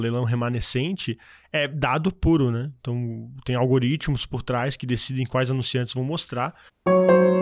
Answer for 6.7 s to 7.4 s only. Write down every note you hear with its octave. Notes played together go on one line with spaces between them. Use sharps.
F#3 C#5
F#3 C5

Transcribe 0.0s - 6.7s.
leilão remanescente, é dado puro, né? Então tem algoritmos por trás que decidem quais anunciantes vão mostrar.